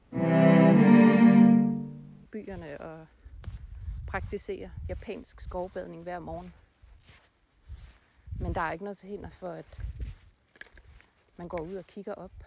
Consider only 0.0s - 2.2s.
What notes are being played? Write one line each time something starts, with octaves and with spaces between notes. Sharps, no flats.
C3 E3 G3
D3 G3 A#3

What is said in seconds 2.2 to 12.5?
byerne og praktiserer japansk skovbadning hver morgen. Men der er ikke noget til hinder for, at man går ud og kigger op.